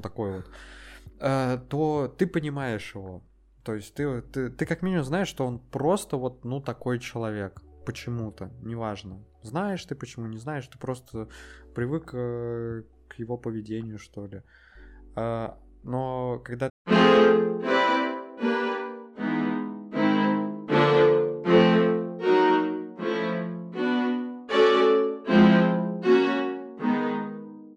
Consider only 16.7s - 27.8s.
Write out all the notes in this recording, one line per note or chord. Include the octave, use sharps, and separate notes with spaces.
F3 A3 C4 F4 G#4
C4 E4 G4 B4 D5
A#3 D4 G4 B4
E3 G#3 B3 D#4
D#3 G#3 C4 E4
D3 F3 A#3 D4
F3 A3 C4
F#3 A#3 D#4 F#4 A#4
F3 A3 C#4 E4
B3 D4 F#4
A3 C#4 F#4 A4 D5
F3 G#3 C4 E4
A#3 C#4 F#4
D#3 G#3 B3 D#4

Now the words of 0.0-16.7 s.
такой вот, э, то ты понимаешь его. То есть ты, ты, ты как минимум знаешь, что он просто вот, ну, такой человек. Почему-то, неважно. Знаешь ты почему, не знаешь, ты просто привык э, к его поведению, что ли. А, но когда